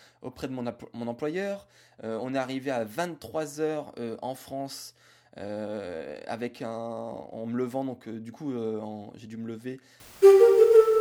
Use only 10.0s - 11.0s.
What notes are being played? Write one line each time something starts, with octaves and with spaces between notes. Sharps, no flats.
G4
A#4
A4
A#4
A4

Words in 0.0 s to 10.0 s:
auprès de mon, mon employeur. on est arrivé à 23 heures en France avec un en me levant donc du coup j'ai dû me lever